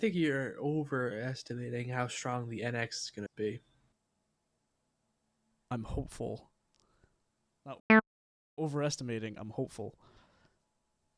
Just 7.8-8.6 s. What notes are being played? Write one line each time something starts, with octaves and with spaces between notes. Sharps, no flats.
A3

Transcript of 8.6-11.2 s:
overestimating, I'm hopeful.